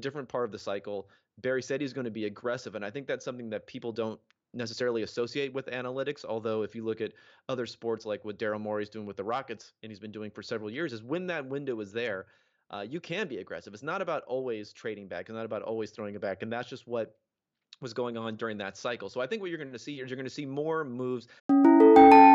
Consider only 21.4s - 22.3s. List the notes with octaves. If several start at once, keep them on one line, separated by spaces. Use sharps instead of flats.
C#4
E4
A4
C#4 G5
C#4 A5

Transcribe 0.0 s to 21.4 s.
different part of the cycle. Berry said he's going to be aggressive, and I think that's something that people don't necessarily associate with analytics. Although, if you look at other sports like what Daryl Morey's doing with the Rockets, and he's been doing for several years, is when that window is there, uh, you can be aggressive. It's not about always trading back. It's not about always throwing it back. And that's just what was going on during that cycle. So I think what you're going to see is you're going to see more moves